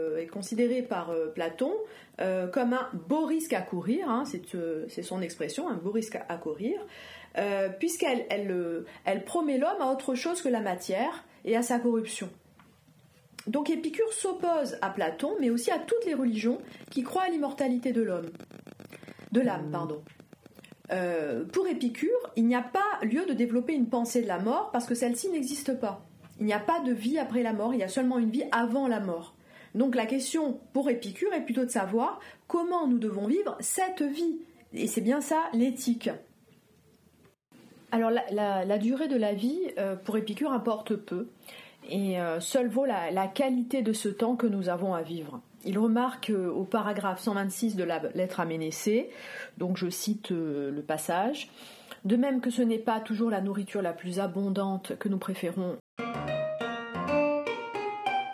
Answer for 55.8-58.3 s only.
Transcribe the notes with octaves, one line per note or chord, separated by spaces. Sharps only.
A#3
D2
D#5
A#3
F2
D4
A#4
G#4
G5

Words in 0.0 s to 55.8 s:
est considérée par Platon comme un beau risque à courir, hein, c'est son expression, un beau risque à, courir, puisqu'elle elle promet l'homme à autre chose que la matière et à sa corruption. Donc Épicure s'oppose à Platon, mais aussi à toutes les religions qui croient à l'immortalité de l'homme, de l'âme, pardon. Euh, pour Épicure, il n'y a pas lieu de développer une pensée de la mort parce que celle-ci n'existe pas. Il n'y a pas de vie après la mort, il y a seulement une vie avant la mort. Donc la question pour Épicure est plutôt de savoir comment nous devons vivre cette vie. Et c'est bien ça l'éthique. Alors la, durée de la vie, euh, pour Épicure, importe peu et euh, seul vaut la, qualité de ce temps que nous avons à vivre. Il remarque euh, au paragraphe 126 de la lettre à Ménécée, donc je cite euh, le passage, de même que ce n'est pas toujours la nourriture la plus abondante que nous préférons,